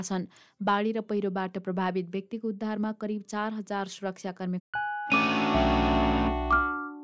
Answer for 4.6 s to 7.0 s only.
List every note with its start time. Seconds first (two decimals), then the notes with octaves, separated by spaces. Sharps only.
4.74 G#5 F#6
5.12 A3 C#4 D4 F#4 D6 D#7
5.54 B1 E5 G5
6.51 D6 F6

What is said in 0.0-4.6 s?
छन्। बाढी र पहिरोबाट प्रभावित व्यक्तिको उद्धारमा करिब चार हजार सुरक्षाकर्मी